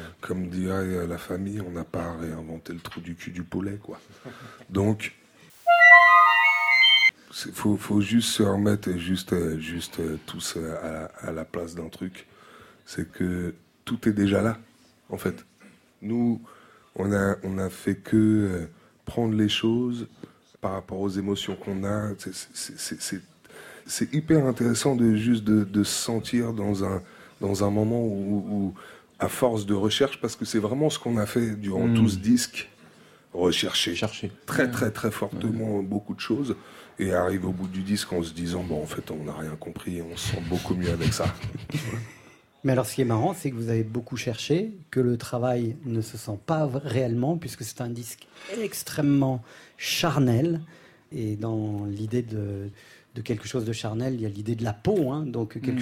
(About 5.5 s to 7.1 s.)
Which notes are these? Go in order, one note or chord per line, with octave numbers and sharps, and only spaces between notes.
F5
B6
C6
D#6
A#5
C#7
C7
G7
C7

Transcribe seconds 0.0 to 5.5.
Comme dirait la famille, on n'a pas réinventé le trou du cul du poulet, quoi. Donc,